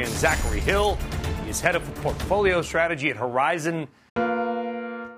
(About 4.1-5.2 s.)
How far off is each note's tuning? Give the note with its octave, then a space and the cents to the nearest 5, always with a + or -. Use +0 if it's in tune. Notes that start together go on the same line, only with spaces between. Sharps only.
A#3 -15 F4 +15 B4 -10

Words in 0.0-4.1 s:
in Zachary Hill. He's head of portfolio strategy at Horizon